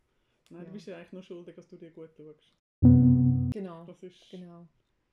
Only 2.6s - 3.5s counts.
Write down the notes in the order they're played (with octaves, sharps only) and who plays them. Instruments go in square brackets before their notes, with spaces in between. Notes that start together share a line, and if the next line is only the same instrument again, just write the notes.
[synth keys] F#2 C3 B3